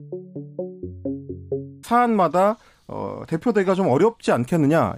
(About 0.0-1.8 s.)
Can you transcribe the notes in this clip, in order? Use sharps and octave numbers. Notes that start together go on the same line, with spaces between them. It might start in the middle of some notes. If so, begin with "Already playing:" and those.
Already playing: D3
F#3
D3
F#3
F#2
C#3
F#2
C#3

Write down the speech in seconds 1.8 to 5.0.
사안마다 어, 대표되기가 좀 어렵지 않겠느냐